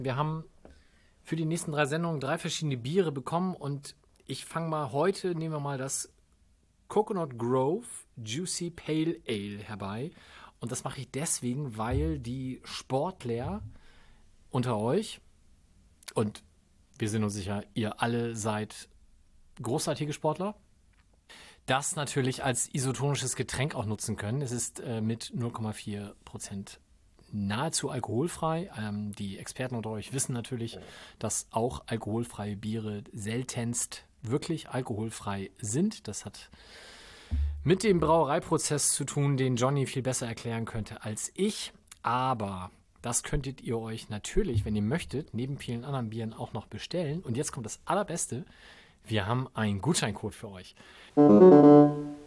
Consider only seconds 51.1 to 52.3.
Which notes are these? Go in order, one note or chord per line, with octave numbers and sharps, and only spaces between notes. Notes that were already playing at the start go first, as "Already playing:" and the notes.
D3
G#2
F#3
D3
D3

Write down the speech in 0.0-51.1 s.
Wir haben für die nächsten drei Sendungen drei verschiedene Biere bekommen und ich fange mal heute, nehmen wir mal das Coconut Grove Juicy Pale Ale herbei. Und das mache ich deswegen, weil die Sportler unter euch, und wir sind uns sicher, ihr alle seid großartige Sportler, das natürlich als isotonisches Getränk auch nutzen können. Es ist äh, mit 0,4 Prozent nahezu alkoholfrei. Ähm, die Experten unter euch wissen natürlich, dass auch alkoholfreie Biere seltenst wirklich alkoholfrei sind. Das hat mit dem Brauereiprozess zu tun, den Johnny viel besser erklären könnte als ich. Aber das könntet ihr euch natürlich, wenn ihr möchtet, neben vielen anderen Bieren auch noch bestellen. Und jetzt kommt das Allerbeste. Wir haben einen Gutscheincode für euch.